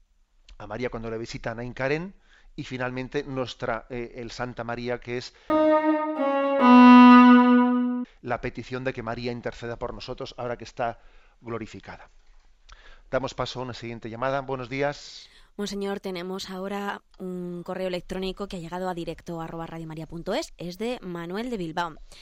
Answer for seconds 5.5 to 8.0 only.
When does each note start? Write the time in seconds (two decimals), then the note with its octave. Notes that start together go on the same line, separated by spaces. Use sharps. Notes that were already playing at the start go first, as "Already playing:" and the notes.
Already playing: D#4
6.17 C#4
6.61 B3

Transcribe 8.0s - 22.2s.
la petición de que María interceda por nosotros ahora que está glorificada. Damos paso a una siguiente llamada. Buenos días. Monseñor, tenemos ahora un correo electrónico que ha llegado a directo. Es de Manuel de Bilbao.